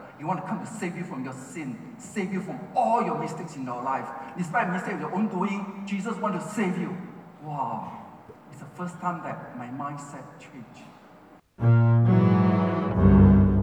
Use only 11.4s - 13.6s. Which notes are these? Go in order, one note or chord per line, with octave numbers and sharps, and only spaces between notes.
A#2
G#2 E3 F#3
G1 C2 F#2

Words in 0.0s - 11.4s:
He want to come to save you from your sin, save you from all your mistakes in your life. Despite mistakes of your own doing, Jesus want to save you. Wow. It's the first time that my mindset changed.